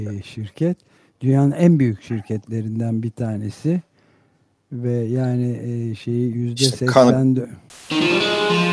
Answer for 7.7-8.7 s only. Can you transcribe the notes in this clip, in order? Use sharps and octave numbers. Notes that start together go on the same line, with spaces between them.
D#3
F3
G3
G#3
F3